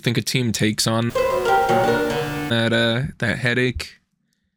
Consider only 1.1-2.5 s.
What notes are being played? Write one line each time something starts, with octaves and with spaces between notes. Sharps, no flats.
B4 C5
F#2
G4 A#4
A#2 D#3 F#3
D4 A#4
D3